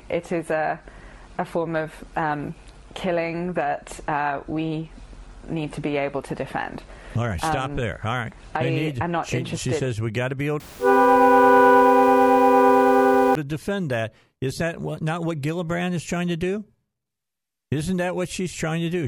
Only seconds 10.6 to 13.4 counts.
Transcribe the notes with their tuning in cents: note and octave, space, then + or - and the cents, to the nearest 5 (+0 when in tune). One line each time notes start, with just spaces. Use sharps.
C4 +0 G4 +25 B4 +0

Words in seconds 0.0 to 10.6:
It is a, a form of um, killing that uh, we need to be able to defend. All right, stop Um, there. All right, I need, am not she, interested- She says we got to be able